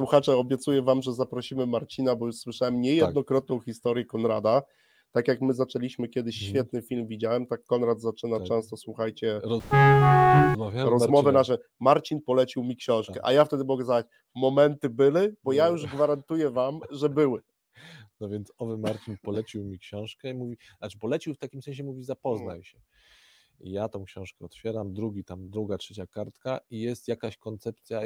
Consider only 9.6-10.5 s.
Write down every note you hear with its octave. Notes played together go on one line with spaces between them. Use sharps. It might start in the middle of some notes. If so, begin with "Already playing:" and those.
C#3 G#4
F#4
D3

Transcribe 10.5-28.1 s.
rozmowy nasze. Marcin polecił mi książkę, tak. a ja wtedy mogę zadać, momenty były, bo ja już gwarantuję wam, że były. No więc owy Marcin polecił mi książkę i mówi, znaczy polecił w takim sensie, mówi zapoznaj się. I ja tą książkę otwieram, drugi tam, druga, trzecia kartka i jest jakaś koncepcja, a